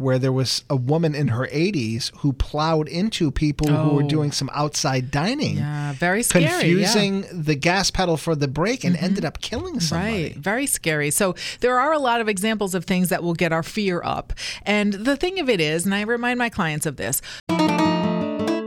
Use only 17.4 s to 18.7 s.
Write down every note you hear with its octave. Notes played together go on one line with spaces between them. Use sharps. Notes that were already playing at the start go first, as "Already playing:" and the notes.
F3 E4
D#4
A3 D4
D#4
F3
A3
D4
A3
E4